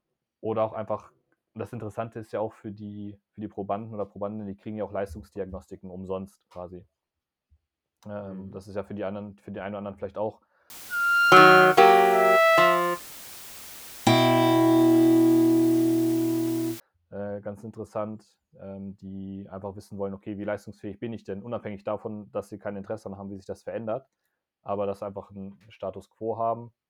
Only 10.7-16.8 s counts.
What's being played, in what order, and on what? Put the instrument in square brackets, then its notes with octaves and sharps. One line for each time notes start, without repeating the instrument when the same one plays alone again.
[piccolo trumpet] F6
[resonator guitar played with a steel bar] D#3 F#3
F#3 A#3 G4
[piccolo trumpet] E5
[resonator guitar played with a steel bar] F3
[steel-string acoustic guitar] B2 E4 G5